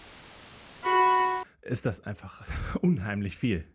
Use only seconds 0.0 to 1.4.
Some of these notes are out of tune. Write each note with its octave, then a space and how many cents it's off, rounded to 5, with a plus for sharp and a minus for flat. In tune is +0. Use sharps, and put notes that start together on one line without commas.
F#4 +0 B5 +0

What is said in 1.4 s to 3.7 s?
ist das einfach unheimlich viel.